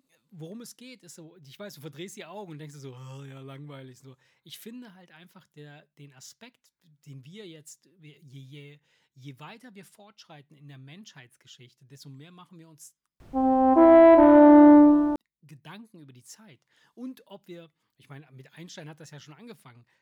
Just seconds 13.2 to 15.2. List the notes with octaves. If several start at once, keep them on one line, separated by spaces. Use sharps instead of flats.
C4
E4
D4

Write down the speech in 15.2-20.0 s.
Gedanken über die Zeit. Und ob wir, ich meine, mit Einstein hat das ja schon angefangen,